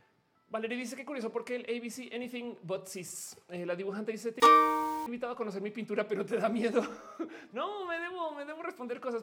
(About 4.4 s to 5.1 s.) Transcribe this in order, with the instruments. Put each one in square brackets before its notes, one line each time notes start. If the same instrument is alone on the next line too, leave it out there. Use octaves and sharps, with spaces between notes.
[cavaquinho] D#4 F#4 A#4 D6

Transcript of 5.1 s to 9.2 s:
he invitado a conocer mi pintura, pero te da miedo. no, me debo, me debo responder cosas.